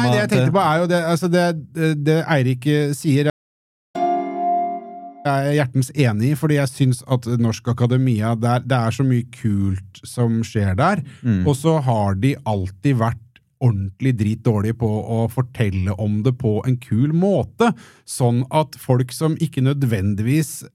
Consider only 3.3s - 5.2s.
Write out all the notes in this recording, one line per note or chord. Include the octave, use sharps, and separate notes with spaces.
G3 A#3 C#4 F4 E5 F5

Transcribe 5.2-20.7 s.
er jeg hjertens enig i, fordi jeg syns at Norsk Akademia der, Det er så mye kult som skjer der, Mm. og så har de alltid vært ordentlig dritdårlige på å fortelle om det på en kul måte, sånn at folk som ikke nødvendigvis